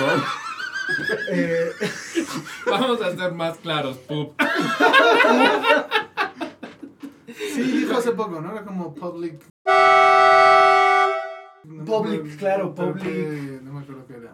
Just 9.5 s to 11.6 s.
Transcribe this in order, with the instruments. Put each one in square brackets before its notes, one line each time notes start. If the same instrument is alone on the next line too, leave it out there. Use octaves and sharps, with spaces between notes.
[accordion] G4 E5 F#5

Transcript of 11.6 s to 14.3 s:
no Public, acuerdo, claro, public. que- no me acuerdo qué era.